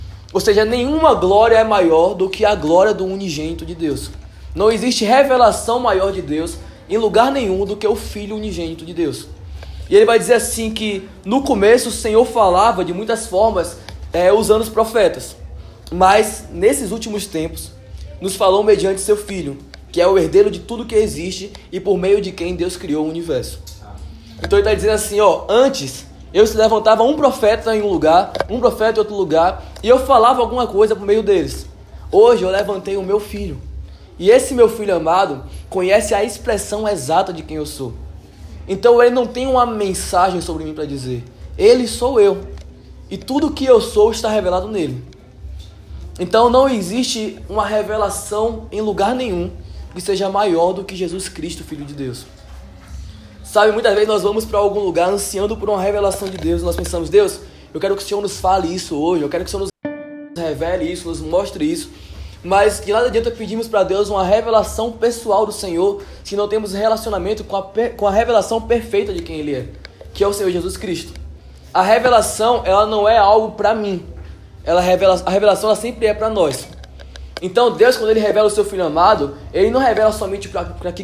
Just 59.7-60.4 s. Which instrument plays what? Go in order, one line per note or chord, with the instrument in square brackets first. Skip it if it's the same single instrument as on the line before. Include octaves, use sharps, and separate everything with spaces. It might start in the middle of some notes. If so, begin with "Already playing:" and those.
[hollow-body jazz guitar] D4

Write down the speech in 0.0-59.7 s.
Ou seja, nenhuma glória é maior do que a glória do unigênito de Deus. Não existe revelação maior de Deus em lugar nenhum do que o Filho unigênito de Deus. E ele vai dizer assim que no começo o Senhor falava de muitas formas é, usando os profetas, mas nesses últimos tempos nos falou mediante seu Filho, que é o herdeiro de tudo que existe e por meio de quem Deus criou o universo. Então ele está dizendo assim, ó, antes eu se levantava um profeta em um lugar, um profeta em outro lugar, e eu falava alguma coisa por meio deles. Hoje eu levantei o meu filho. E esse meu filho amado conhece a expressão exata de quem eu sou. Então ele não tem uma mensagem sobre mim para dizer. Ele sou eu. E tudo que eu sou está revelado nele. Então não existe uma revelação em lugar nenhum que seja maior do que Jesus Cristo, Filho de Deus. Sabe, muitas vezes nós vamos para algum lugar ansiando por uma revelação de Deus. Nós pensamos, Deus, eu quero que o Senhor nos fale isso hoje, eu quero que o Senhor nos